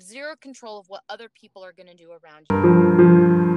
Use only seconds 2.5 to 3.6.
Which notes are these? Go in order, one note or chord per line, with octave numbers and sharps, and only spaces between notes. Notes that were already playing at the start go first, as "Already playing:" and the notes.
Already playing: G2 A#4
F3
F3